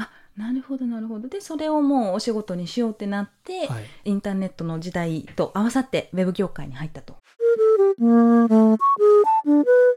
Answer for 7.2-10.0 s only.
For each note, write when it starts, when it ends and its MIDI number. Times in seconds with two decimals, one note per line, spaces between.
7.41 7.57 70
7.57 7.76 69
7.78 7.91 67
7.99 8.46 58
8.49 8.74 57
8.81 8.94 85
8.99 9.22 68
9.25 9.39 81
9.46 9.65 62
9.65 9.90 71